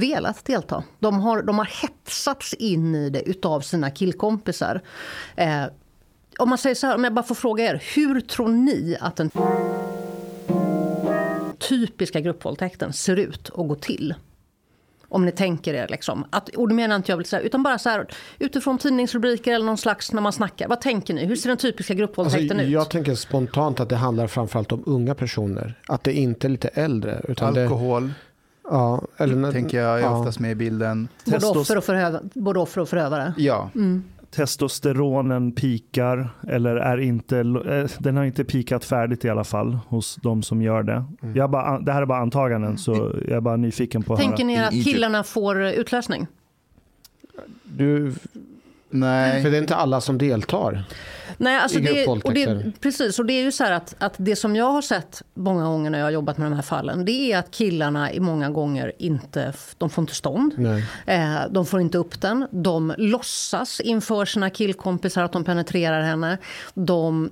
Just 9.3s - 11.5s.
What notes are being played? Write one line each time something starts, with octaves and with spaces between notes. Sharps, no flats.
F3 G3 F4 F#4 G#4 A#4
D#3 E3 F#3 G#3 C#4 F4
D#4 E4 G4 C#5 D#5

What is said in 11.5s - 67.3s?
typiska gruppvåldtäkten ser ut och går till? Om ni tänker er. Liksom. Att, och det menar inte jag vill säga, utan bara så här, utifrån tidningsrubriker eller någon slags när man snackar. Vad tänker ni? Hur ser den typiska gruppvåldtäkten alltså, ut? Jag tänker spontant att det handlar framförallt om unga personer. Att det inte är lite äldre. Utan Alkohol. Det, ja, eller, tänker jag är ja. oftast med i bilden. Både offer och, förövare, både offer och förövare. Ja. Mm testosteronen pikar eller är inte, eh, den har inte pikat färdigt i alla fall hos de som gör det. Mm. Jag bara, det här är bara antaganden så jag är bara nyfiken på att Tänker höra. ni att killarna får utlösning? Du, Nej. För det är inte alla som deltar. Nej, alltså det, och det, precis. Och det är ju så här att, att det som jag har sett många gånger när jag har jobbat med de här fallen, det är att killarna i många gånger inte, de får inte stånd. Eh, de får inte upp den. De låtsas inför sina killkompisar att de penetrerar henne. De,